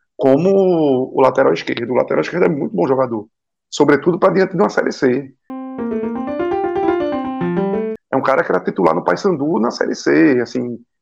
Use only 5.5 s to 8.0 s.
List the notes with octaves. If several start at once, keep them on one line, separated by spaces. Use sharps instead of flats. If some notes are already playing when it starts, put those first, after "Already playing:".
Already playing: C4
A#3
A3
A#3
C4
D4
F4
G4
F4
G4
E4
F4
D4
C4
C4
F3
G3
A3